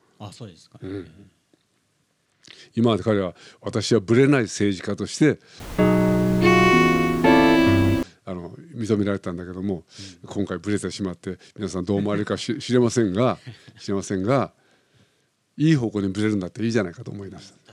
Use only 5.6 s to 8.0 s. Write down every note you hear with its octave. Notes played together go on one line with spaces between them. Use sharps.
B1 F#3 D#4 G#4 D#5
F4 F#4 G#4
E3 B3 C#4
C4 E4 F4 A4 C#5 D5
G2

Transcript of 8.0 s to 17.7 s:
あの認められたんだけども、今回ブレてしまって皆さんどう思われるかし 知れませんが知れませんがいい方向にブレるんだっていいじゃないかと思いました。